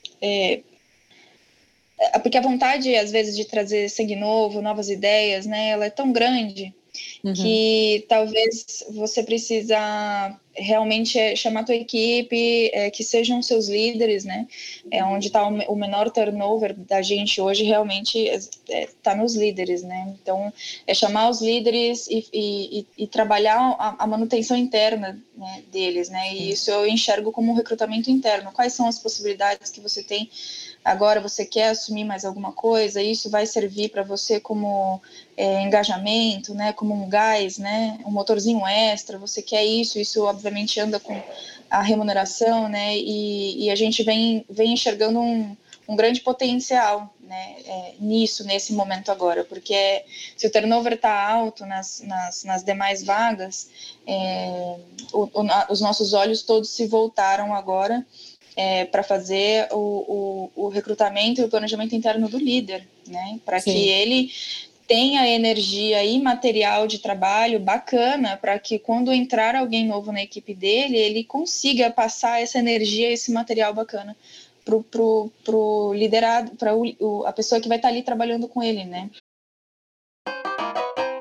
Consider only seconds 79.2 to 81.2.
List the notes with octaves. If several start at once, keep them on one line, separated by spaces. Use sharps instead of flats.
C#4 C5
G4 C5
G#3 A#3 E4 F4
B4 C#5 D#5 E5 F#5
C4 E4 C5 G#5 A#5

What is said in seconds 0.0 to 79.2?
é, porque a vontade às vezes de trazer sangue novo, novas ideias, né? Ela é tão grande uhum. que talvez você precisa realmente é chamar a tua equipe, é, que sejam seus líderes, né? É onde está o, o, menor turnover da gente hoje realmente está é, é, nos líderes, né? Então é chamar os líderes e, e, e trabalhar a, a, manutenção interna né, deles, né? E isso eu enxergo como um recrutamento interno. Quais são as possibilidades que você tem agora? Você quer assumir mais alguma coisa? Isso vai servir para você como é, engajamento, né? Como um gás, né? Um motorzinho extra. Você quer isso? Isso obviamente obviamente anda com a remuneração, né? E, e a gente vem, vem enxergando um, um grande potencial né, é, nisso, nesse momento agora, porque é, se o turnover está alto nas, nas, nas, demais vagas, é, o, o, os nossos olhos todos se voltaram agora é, para fazer o, o, recrutamento e o planejamento interno do líder, né, para que ele tenha energia e material de trabalho bacana para que quando entrar alguém novo na equipe dele, ele consiga passar essa energia, esse material bacana pro, pro, pro liderado, para a pessoa que vai estar tá ali trabalhando com ele, né?